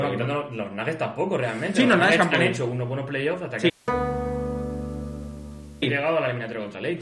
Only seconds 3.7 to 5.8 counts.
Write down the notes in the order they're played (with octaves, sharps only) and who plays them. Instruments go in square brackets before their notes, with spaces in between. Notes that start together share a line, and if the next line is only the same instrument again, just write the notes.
[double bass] D2 [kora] B3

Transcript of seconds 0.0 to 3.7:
Bueno, quitando los Nuggets tampoco realmente. Sí, los Nuggets han hecho unos buenos playoffs hasta que Sí.